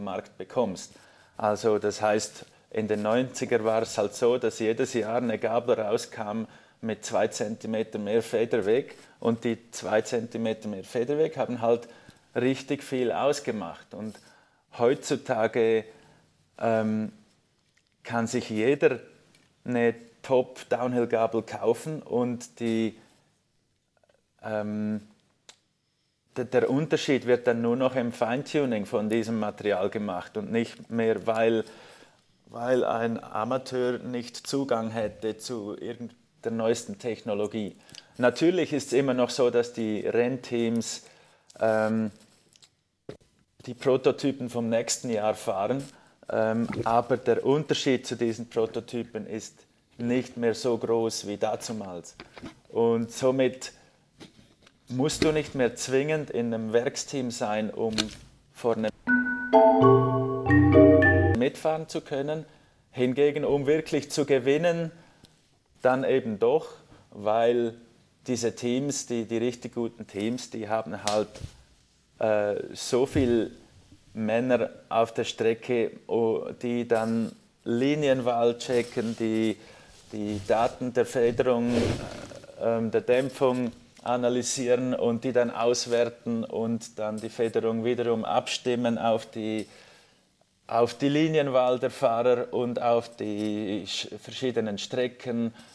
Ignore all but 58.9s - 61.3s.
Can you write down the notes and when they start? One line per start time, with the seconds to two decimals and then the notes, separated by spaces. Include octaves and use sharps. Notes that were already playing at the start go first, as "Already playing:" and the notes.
59.07 B3 F#6
59.53 C4 A4 E5 G5 A5
59.81 B2 G4 C#6
60.46 F#2 B2 D4 A#6
60.72 C#4 D4 E4 G4 A#4 D#5
61.02 F#2 A6